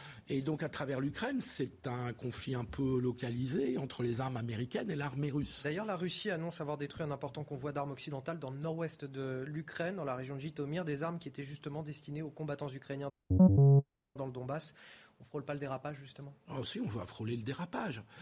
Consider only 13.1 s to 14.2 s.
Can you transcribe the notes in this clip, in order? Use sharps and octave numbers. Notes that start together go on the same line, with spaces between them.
F#2
F#3
G2
C#3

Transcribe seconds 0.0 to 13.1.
Et donc, à travers l'Ukraine, c'est un conflit un peu localisé entre les armes américaines et l'armée russe. D'ailleurs, la Russie annonce avoir détruit un important convoi d'armes occidentales dans le nord-ouest de l'Ukraine, dans la région de Jitomir, des armes qui étaient justement destinées aux combattants ukrainiens